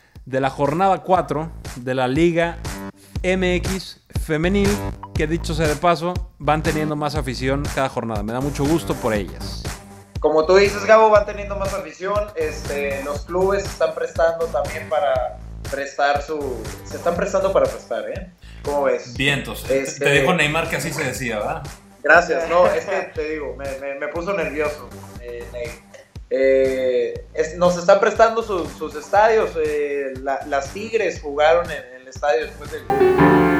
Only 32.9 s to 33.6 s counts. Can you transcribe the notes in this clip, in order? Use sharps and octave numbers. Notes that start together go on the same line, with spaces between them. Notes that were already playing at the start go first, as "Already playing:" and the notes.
Already playing: D#2 C#3 F3 G4 G#4
F#4
D2 D3 F3